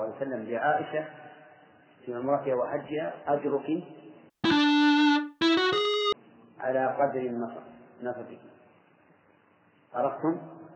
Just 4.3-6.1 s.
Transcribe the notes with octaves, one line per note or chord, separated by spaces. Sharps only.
E4
D4
E4
F#4
G#4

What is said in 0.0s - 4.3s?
عليه وسلم لعائشة في عمرتها وحجها أجرك